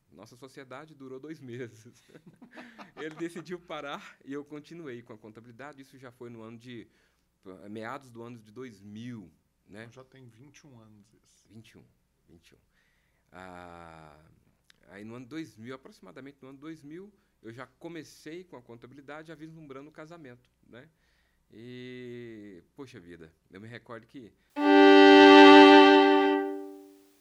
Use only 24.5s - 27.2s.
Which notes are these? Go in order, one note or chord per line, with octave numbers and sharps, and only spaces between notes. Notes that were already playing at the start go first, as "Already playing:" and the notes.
D4 G4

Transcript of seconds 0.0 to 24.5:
Nossa sociedade durou dois meses. ele decidiu parar e eu continuei com a contabilidade. Isso já foi no ano de meados do ano de 2000, né? Então já tem 21 anos isso. 21, 21. Ah, aí no ano 2000, aproximadamente no ano 2000, eu já comecei com a contabilidade, já vislumbrando o casamento, né? E, poxa vida, eu me recordo que